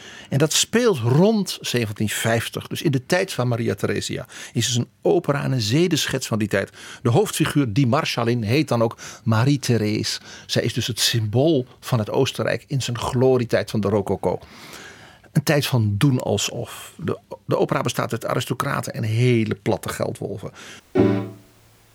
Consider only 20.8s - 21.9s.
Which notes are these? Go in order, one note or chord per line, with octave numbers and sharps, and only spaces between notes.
A2 G3 D4 F#4